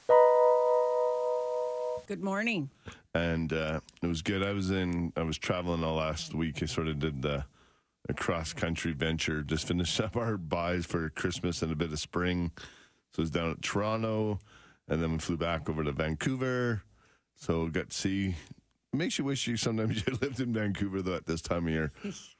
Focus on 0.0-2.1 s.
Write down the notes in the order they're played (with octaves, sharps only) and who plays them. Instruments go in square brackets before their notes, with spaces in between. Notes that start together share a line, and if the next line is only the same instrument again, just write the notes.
[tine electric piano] B4 D#5 A#5 B5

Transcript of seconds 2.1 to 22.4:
Good morning. And uh, it was good. I was in, I was traveling all last week. I sort of did the cross country venture, just finished up our buys for Christmas and a bit of spring. So I was down at Toronto and then we flew back over to Vancouver. So got to see, makes you wish you sometimes you lived in Vancouver though at this time of year.